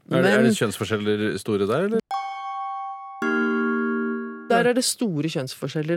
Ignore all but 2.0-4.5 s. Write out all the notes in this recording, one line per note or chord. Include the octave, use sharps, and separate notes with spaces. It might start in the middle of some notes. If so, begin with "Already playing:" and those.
G5 C#6
A#3 D#4 G4 C#6 F6 G#6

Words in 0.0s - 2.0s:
Er, det- er det kjønnsforskjeller store der, eller?